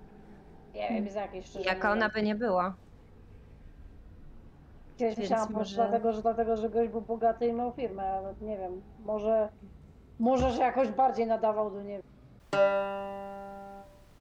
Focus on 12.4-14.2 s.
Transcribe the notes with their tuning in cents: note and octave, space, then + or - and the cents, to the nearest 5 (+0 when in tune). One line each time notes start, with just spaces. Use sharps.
G3 +15